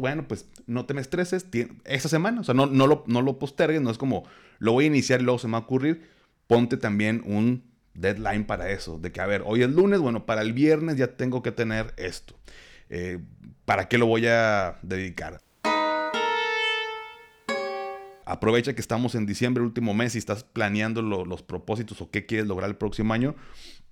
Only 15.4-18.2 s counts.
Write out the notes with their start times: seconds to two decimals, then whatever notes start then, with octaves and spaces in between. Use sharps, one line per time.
15.65 D#4 B4
16.14 A4 A#4
17.49 G4 C#5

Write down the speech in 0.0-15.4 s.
Bueno, pues no te me estreses esa semana, o sea, no, no, lo, no lo postergues, no es como lo voy a iniciar y luego se me va a ocurrir. Ponte también un deadline para eso, de que, a ver, hoy es lunes, bueno, para el viernes ya tengo que tener esto. Eh, ¿Para qué lo voy a dedicar?